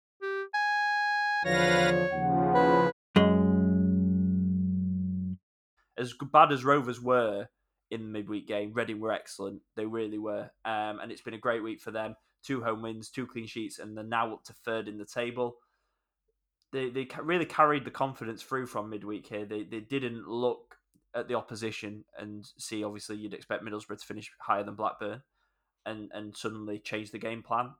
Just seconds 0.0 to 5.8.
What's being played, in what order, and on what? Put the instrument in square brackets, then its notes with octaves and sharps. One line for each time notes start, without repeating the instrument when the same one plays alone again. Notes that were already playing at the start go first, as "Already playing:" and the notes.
[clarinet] G4
G#5
[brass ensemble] E2 D3 F3 [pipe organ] B4 F5 A#6 [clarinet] C#5
[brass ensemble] D#2 F#5 [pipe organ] C#3 F3
[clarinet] E4 [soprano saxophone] B4
[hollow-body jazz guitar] F#2 G#3